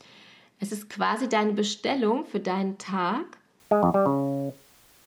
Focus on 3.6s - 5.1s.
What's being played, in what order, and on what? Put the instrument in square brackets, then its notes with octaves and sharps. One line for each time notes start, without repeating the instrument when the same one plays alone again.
[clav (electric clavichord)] G#3
F2
G3
C#3